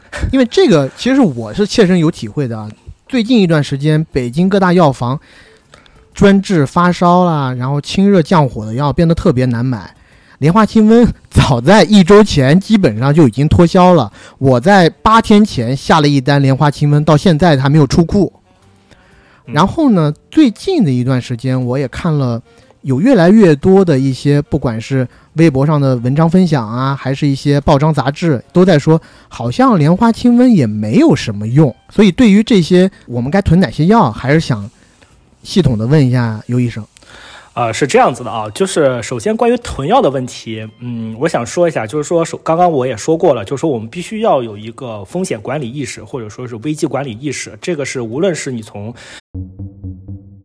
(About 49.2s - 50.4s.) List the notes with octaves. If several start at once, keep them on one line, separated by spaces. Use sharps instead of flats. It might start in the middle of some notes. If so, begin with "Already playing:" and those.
F#2
G2
F#2
G2